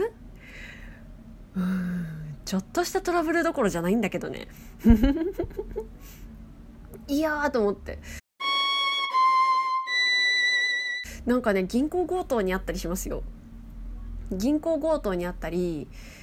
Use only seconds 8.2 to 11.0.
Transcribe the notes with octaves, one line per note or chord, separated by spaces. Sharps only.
C#6
C6
B6